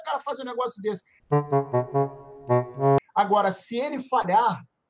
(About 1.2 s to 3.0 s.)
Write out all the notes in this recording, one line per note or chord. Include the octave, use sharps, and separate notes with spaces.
D3
C#3
B2
C#3
B2
C#3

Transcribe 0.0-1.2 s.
que o cara faz um negócio desse?